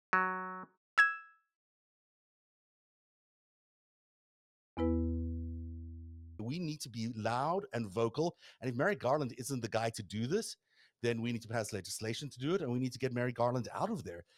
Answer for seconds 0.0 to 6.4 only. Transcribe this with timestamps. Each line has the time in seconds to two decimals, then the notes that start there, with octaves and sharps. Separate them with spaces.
0.13 F#3
0.98 E6 G#6 E7
4.77 E2 B3 E4 B4